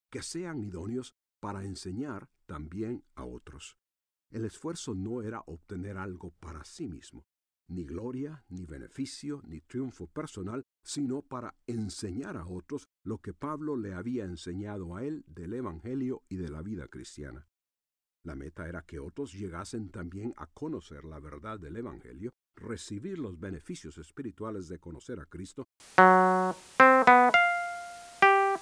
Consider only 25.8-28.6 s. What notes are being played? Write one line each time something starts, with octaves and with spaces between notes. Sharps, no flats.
F#3
C4
B3
F5
G4